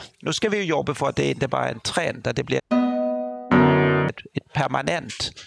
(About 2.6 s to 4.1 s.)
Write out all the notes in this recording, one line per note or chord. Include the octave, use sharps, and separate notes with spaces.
B3 D#5
F#2 D3 B3 E4